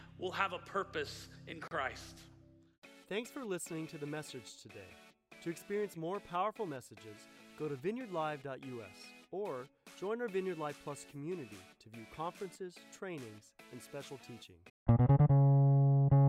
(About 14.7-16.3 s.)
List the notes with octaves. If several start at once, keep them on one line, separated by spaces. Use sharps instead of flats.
A#2
B2
C#3
D3
C#3
C#3